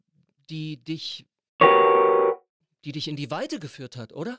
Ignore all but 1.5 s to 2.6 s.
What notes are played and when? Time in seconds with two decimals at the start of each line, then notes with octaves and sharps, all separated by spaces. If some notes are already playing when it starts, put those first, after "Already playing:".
1.61 F#4 G4 A#4 B4 C#5